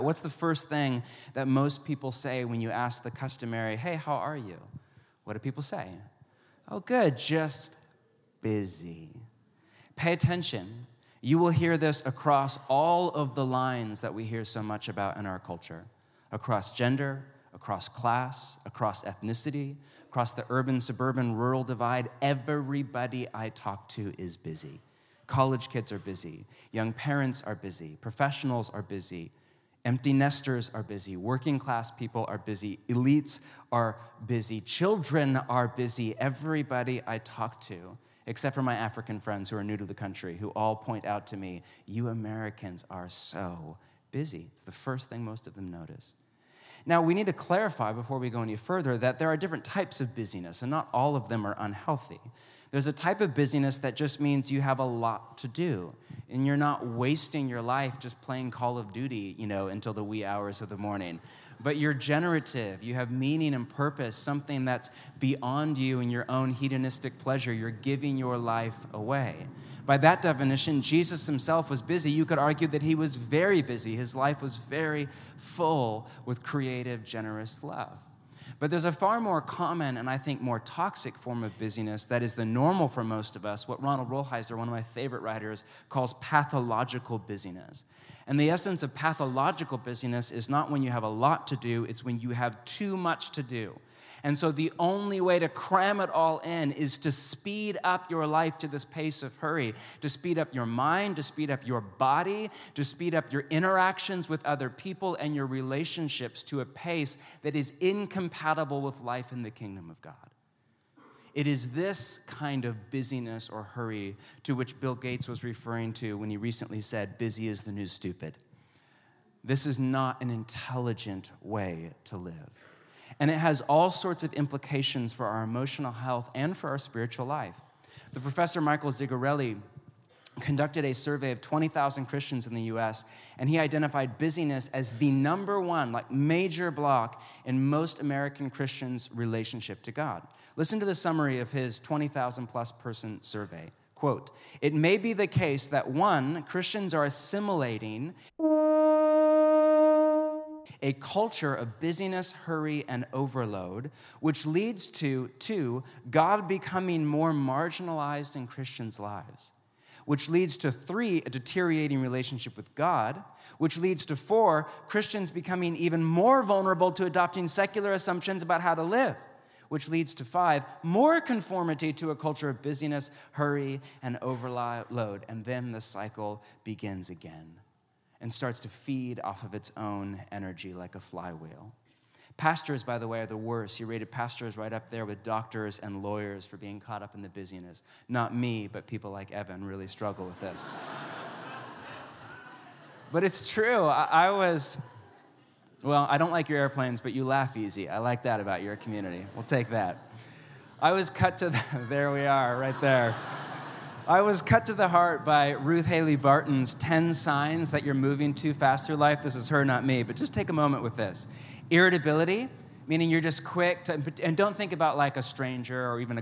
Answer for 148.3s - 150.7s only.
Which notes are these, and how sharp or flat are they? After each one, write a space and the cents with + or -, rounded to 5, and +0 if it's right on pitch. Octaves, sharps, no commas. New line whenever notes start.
D#4 -15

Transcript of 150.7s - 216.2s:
a culture of busyness, hurry, and overload, which leads to, two, God becoming more marginalized in Christians' lives, which leads to three, a deteriorating relationship with God, which leads to four, Christians becoming even more vulnerable to adopting secular assumptions about how to live which leads to five, more conformity to a culture of busyness, hurry, and overload. And then the cycle begins again and starts to feed off of its own energy like a flywheel. Pastors, by the way, are the worst. You rated pastors right up there with doctors and lawyers for being caught up in the busyness. Not me, but people like Evan really struggle with this. but it's true. I, I was well, I don't like your airplanes, but you laugh easy. I like that about your community. We'll take that. I was cut to the, there we are, right there. I was cut to the heart by Ruth Haley Barton's 10 signs that you're moving too fast through life. This is her, not me, but just take a moment with this. Irritability, meaning you're just quick to, and don't think about like a stranger or even a